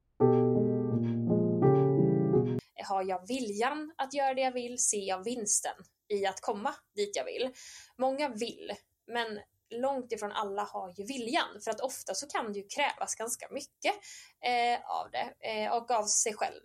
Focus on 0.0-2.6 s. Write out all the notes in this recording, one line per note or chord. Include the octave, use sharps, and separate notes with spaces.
B2 G4 A4
G#3
A#2
F3 G#3
C#3 G4 A4
E3 G3
B2 F#4 G#4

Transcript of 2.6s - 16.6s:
Har jag viljan att göra det jag vill? Ser jag vinsten i att komma dit jag vill? Många vill, men långt ifrån alla har ju viljan för att ofta så kan det ju krävas ganska mycket eh, av det eh, och av sig själv.